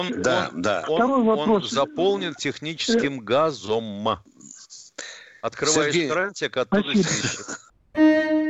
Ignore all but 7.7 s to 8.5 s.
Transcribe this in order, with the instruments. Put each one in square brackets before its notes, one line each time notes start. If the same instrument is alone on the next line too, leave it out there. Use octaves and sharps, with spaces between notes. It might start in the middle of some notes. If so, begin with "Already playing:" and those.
[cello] D#4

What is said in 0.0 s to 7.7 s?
Он, да, он, да. Он, Второй вопрос. он заполнен техническим газом. Открываешь Сергей, крантик, оттуда